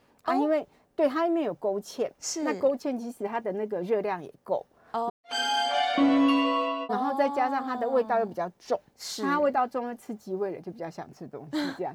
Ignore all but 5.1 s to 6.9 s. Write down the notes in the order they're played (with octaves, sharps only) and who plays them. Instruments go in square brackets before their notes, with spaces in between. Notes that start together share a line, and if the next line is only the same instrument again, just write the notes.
[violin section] F5 G#5 G6
D5 F5 F#5
[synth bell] C#4 [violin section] B4 E5
[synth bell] C#6 F7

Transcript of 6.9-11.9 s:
然后再加上它的味道又比较重，是。它味道重又刺激味了，就比较想吃东西这样。